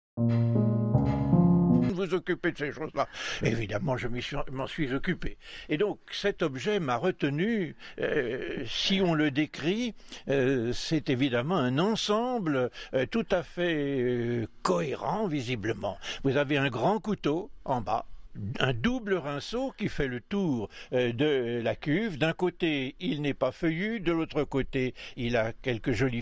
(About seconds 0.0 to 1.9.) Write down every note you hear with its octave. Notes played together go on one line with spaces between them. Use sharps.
A#2
G#3
C#2
F3
B2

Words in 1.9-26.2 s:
de vous occuper de ces choses-là? Évidemment, je m'en suis occupé. Et donc cet objet m'a retenu, euh, si on le décrit, euh, c'est évidemment un ensemble euh, tout à fait cohérent, visiblement. Vous avez un grand couteau en bas, un double rinceau qui fait le tour de la cuve. D'un côté, il n'est pas feuillu, de l'autre côté, il a quelques jolies